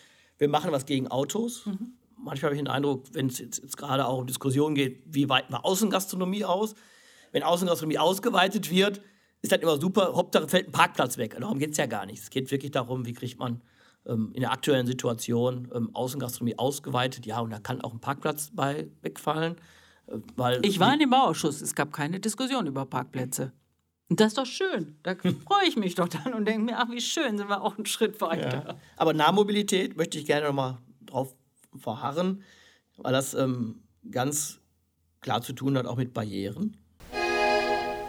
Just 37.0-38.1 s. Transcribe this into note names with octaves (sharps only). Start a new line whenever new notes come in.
B3 F4 G#4 D#5 G#5